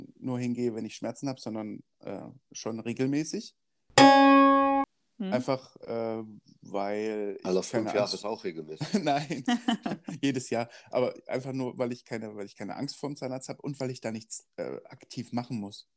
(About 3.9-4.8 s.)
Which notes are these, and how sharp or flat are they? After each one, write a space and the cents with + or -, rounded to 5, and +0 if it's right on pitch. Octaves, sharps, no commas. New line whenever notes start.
C#4 -15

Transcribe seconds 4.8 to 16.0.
Hm? Einfach, äh, weil ich Alle fünf keine Jahre ist auch regelmäßig. Nein, jedes Jahr. Aber einfach nur, weil ich keine, weil ich keine Angst vor dem Zahnarzt habe und weil ich da nichts äh, aktiv machen muss.